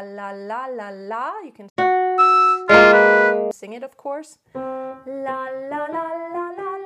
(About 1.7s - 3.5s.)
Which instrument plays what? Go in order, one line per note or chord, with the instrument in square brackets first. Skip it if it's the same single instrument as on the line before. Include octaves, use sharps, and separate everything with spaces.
[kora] F#4
[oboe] E6
[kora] G#3 A#3 [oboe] F4
[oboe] B4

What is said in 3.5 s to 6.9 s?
sing it of course. La la la la la